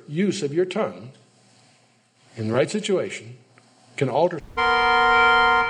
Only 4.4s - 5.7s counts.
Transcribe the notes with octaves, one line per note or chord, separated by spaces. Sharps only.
B3 A#4 C6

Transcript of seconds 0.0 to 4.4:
use of your tongue in the right situation can alter